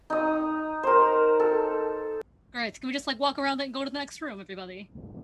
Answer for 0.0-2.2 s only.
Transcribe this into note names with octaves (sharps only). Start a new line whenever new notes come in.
D#4 D#6
A#4 C5
A4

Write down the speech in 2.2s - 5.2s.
Great. Can we just like walk around it and go to the next room, everybody?